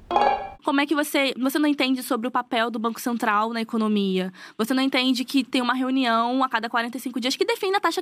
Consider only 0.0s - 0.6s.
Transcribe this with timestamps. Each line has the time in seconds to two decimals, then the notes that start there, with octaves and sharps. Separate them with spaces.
0.11 F4
0.16 G#5
0.21 C#5
0.27 G5